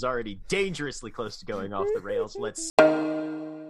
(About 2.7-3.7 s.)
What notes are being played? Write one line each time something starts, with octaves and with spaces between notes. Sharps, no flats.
D#3